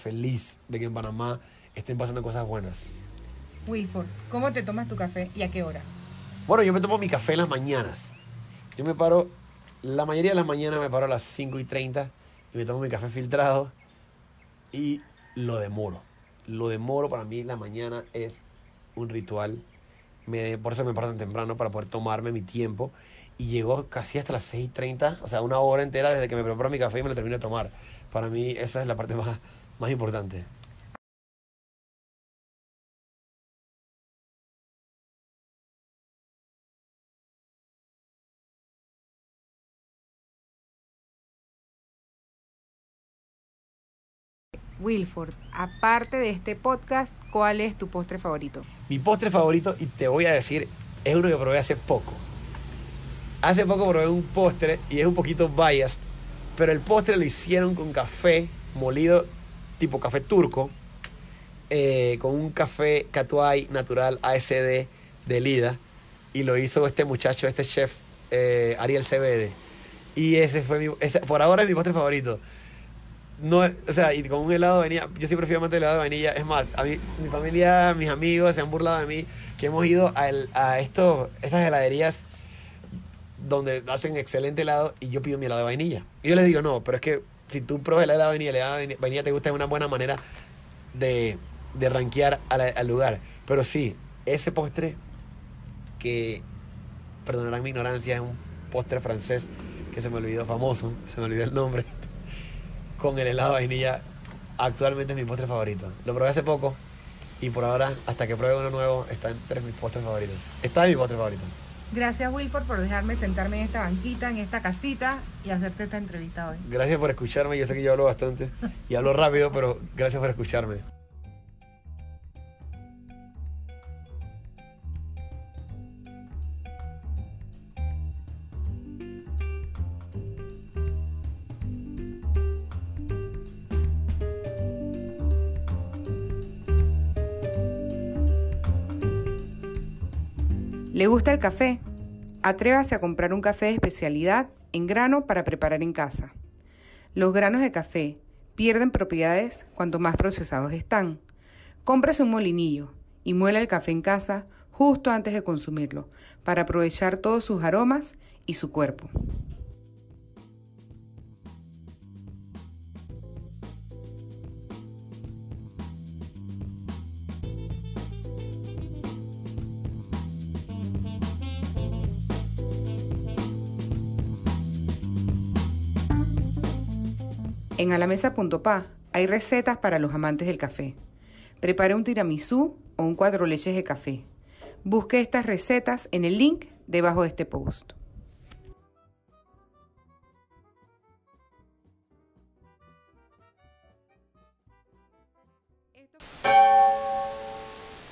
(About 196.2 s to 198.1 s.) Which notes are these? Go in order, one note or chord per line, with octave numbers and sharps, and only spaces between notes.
A3 C#5 G5